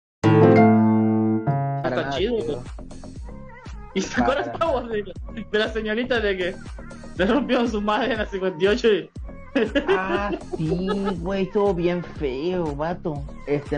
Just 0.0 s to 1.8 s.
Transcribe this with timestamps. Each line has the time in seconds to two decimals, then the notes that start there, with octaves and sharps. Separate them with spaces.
0.24 A2 D#3
0.39 B2 F3 C4
0.56 A3 F5 C7
1.47 C#3